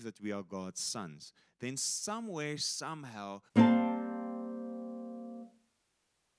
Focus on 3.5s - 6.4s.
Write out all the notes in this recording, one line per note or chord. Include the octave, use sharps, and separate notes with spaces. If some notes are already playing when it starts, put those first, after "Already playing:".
G3 A#3 C4 F5 A5